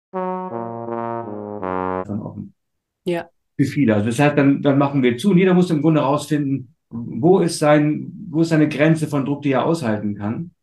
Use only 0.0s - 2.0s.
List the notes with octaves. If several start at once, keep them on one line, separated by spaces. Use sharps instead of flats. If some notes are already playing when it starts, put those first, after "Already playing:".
F#3
A#2
A#2
G#2
F#2